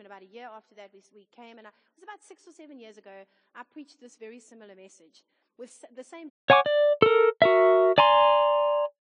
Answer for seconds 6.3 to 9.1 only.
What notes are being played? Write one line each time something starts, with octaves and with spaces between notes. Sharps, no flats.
C#5 F#5 G#5 C#6 D6
D5
A4 A#4
F#4 A#4 E5
D5 G#5 A#5 C6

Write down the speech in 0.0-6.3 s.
and about a year after that, we, we came. And I, it was about six or seven years ago. I preached this very similar message with the same